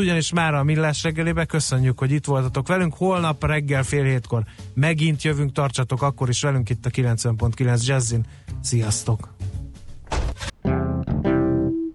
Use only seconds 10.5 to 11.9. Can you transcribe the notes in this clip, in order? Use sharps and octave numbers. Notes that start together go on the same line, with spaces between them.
E2 C3 G3
F1 D2
E1 C3 G3 E4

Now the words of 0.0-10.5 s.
ugyanis már a millás reggelébe. Köszönjük, hogy itt voltatok velünk. Holnap reggel fél hétkor megint jövünk, tartsatok akkor is velünk itt a 90.9 Jazzin. Sziasztok!